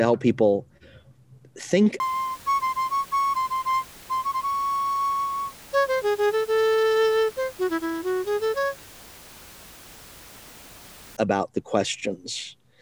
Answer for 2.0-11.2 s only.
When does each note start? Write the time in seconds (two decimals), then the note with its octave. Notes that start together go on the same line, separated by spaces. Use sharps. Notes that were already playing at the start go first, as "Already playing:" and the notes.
Already playing: C6
2.47 C#6
2.61 C6
2.76 C6
2.91 C#6
3.12 C#6
3.35 C6
3.50 C6
3.65 C6
4.10 C6
4.25 C#6
4.34 C6
4.43 C#6
5.73 C#5
5.88 C5
6.03 G#4
6.18 G#4
6.32 A4
6.48 A4
7.37 C5
7.59 F#4
7.70 E4
7.81 E4
8.04 F#4
8.26 G#4
8.41 A4
8.55 C#5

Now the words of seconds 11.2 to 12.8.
about the questions.